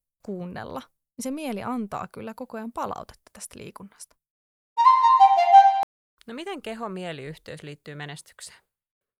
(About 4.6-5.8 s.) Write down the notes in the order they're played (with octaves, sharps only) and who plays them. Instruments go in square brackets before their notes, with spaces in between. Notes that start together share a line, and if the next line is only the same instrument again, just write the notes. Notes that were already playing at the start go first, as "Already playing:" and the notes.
[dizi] A#5
C6
A#5
G5
F5
G5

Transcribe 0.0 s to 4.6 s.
kuunnella, niin se mieli antaa kyllä koko ajan palautetta tästä liikunnasta.